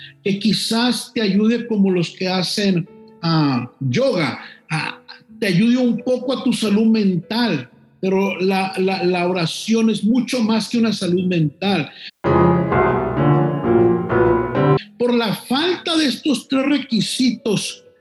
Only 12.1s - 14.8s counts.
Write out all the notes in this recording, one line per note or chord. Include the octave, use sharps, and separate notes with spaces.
F2 C#3 E3 G#3
C2 B2 G#3
D3 F3 A#3 C#4
A#1 A#2 F#3 A#3
B1 A#2 F#3 B3
D3 G3 C4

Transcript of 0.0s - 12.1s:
que quizás te ayude como los que hacen uh, yoga, te ayude un poco a tu salud mental, pero la, la, la, oración es mucho más que una salud mental.